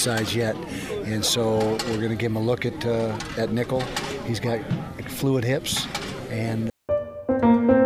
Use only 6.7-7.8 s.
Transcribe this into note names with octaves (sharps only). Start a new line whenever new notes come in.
D5
C4
A#3
C4